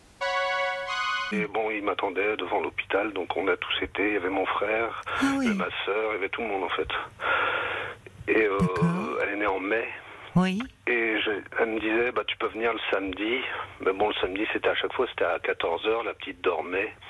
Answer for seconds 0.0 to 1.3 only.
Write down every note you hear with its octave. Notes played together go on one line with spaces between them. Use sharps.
C#5 F#5 B5 C#6
C6 C#6 D#6 F#6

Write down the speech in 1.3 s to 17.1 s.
Et bon, ils m'attendaient devant l'hôpital, donc on a tous été. Il y avait mon frère, Ah oui. ma sœur, il y avait tout le monde en fait. Et euh, elle est née en mai. Oui. Et je- elle me disait, bah tu peux venir le samedi. Mais bon, le samedi, c'était à chaque fois, c'était à 14h, la petite dormait.